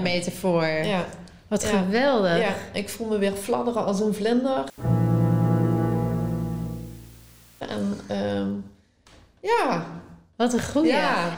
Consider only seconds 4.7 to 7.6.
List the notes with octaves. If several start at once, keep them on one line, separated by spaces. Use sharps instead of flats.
A#1 E3